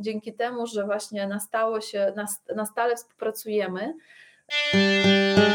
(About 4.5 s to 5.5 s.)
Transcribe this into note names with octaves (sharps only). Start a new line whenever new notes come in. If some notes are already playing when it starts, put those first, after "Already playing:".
Already playing: D4
G3
G3
G#3